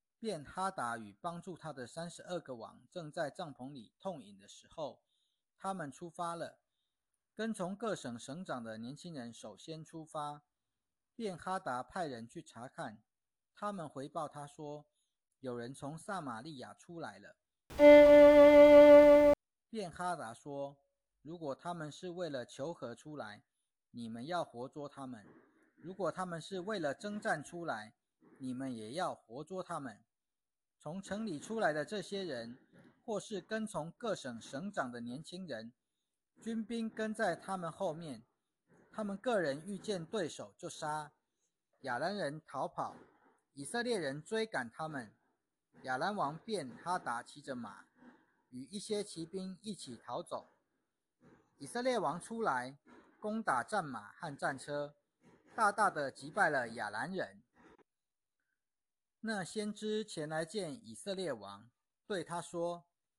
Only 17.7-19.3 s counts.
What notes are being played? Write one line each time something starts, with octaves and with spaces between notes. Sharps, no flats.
D4
D4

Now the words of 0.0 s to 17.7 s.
便哈达与帮助他的三十二个王正在帐篷里痛饮的时候，他们出发了。跟从各省省长的年轻人首先出发，便哈达派人去查看，他们回报他说。有人从撒玛利亚出来了，